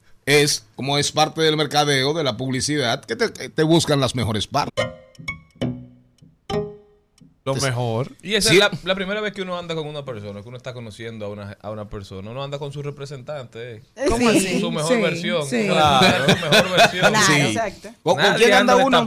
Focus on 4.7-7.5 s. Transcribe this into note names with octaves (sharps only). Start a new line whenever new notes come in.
C5 D5 D#5 F5 B5 C6
C#6
B1
G#3 G4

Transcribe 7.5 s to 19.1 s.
Lo mejor. Y esa Sí. es la, la primera vez que uno anda con una persona, que uno está conociendo a una, a una persona. Uno anda con su representante. eh. ¿Cómo Sí, así? Su mejor sí, versión. sí. Claro. Su mejor versión. Claro. Sí. Exacto. ¿Con, Nadie quién anda uno?